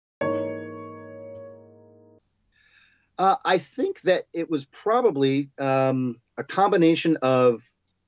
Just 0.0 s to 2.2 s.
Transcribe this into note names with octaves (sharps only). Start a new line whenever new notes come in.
G#2 E3 A#3 D#4 C#5